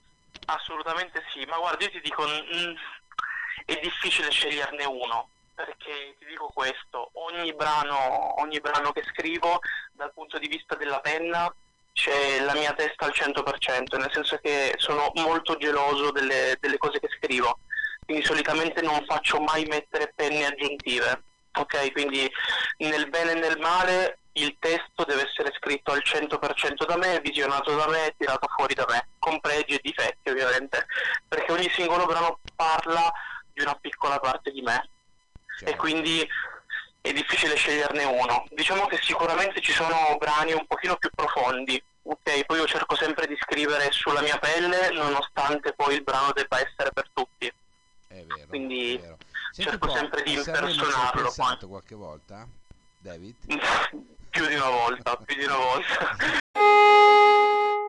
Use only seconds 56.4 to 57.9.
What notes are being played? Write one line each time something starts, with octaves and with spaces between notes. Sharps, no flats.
G#4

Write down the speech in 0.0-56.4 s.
Assolutamente sì, ma guarda, io ti dico, mh, è difficile sceglierne uno, perché ti dico questo, ogni brano, ogni brano che scrivo dal punto di vista della penna c'è la mia testa al 100%, nel senso che sono molto geloso delle, delle cose che scrivo, quindi solitamente non faccio mai mettere penne aggiuntive Ok, quindi nel bene e nel male il testo deve essere scritto al 100% da me, visionato da me, tirato fuori da me, con pregi e difetti ovviamente, perché ogni singolo brano parla di una piccola parte di me. Certo. e quindi è difficile sceglierne uno. Diciamo che sicuramente ci sono brani un pochino più profondi, ok? Poi io cerco sempre di scrivere sulla mia pelle, nonostante poi il brano debba essere per tutti. È vero, quindi è vero. Cerco sempre di impersonarlo. Hai pensato qualche volta, David? più di una volta, più di una volta.